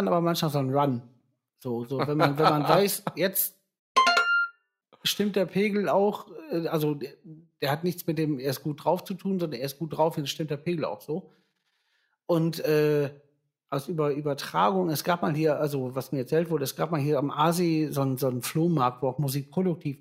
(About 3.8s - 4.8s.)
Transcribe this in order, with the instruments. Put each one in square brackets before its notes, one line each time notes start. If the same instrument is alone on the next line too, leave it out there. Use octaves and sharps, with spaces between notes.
[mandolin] C6
F5
F6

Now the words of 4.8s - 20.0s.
stimmt der Pegel auch, äh, also der, der hat nichts mit dem, er ist gut drauf zu tun, sondern er ist gut drauf, jetzt stimmt der Pegel auch so. Und äh, aus Über Übertragung, es gab mal hier, also was mir erzählt wurde, es gab mal hier am Aasee so einen, so einen Flohmarkt, wo auch Musikproduktiv